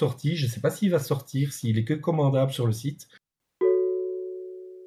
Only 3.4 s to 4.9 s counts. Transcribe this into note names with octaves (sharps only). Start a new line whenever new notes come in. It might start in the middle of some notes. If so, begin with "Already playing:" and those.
F#4 A4 C#5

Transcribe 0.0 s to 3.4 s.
sorti. Je ne sais pas s'il va sortir, s'il est que commandable sur le site.